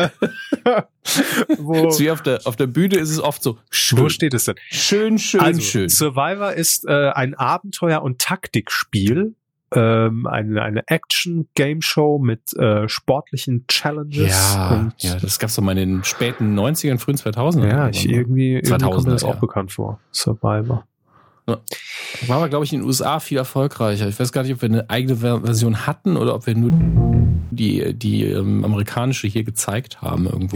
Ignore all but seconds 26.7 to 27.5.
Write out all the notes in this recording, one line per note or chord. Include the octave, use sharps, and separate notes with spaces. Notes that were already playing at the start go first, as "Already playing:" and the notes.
Already playing: E3
A#1
A#2
E1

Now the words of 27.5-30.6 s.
die, die ähm, amerikanische hier gezeigt haben irgendwo.